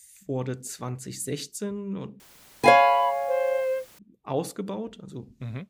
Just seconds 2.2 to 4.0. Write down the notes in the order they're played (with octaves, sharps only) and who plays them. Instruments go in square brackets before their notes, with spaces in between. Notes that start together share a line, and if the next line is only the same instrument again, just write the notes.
[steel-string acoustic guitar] C#5 F5 G#5 [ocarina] B5
[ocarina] C5